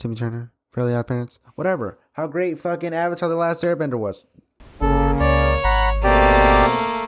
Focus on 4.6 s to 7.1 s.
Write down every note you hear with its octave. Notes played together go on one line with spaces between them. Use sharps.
G1 C#3 A#3 A4
C#2 C#5 D5
G#1 F#5 A#5 B5
B2 A3 A#3 C4 G4 D5